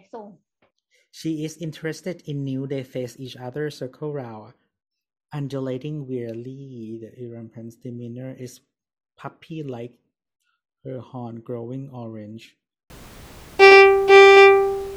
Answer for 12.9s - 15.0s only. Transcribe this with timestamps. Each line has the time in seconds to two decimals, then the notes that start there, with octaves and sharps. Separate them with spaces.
13.60 G4
14.10 G4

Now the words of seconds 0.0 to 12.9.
ส่ง She is interested in new they face each other circle round undulating weirdly the Irampan's demeanor is puppy like her horn growing orange